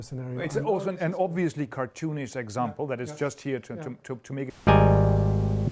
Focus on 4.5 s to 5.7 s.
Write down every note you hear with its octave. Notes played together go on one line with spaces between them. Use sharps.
G#1 G3 D5 D#5 G#5 A#5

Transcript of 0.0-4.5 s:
of scenario. It's also an, an, obviously cartoonish example yeah. that is just here to, yeah. to, to, to, make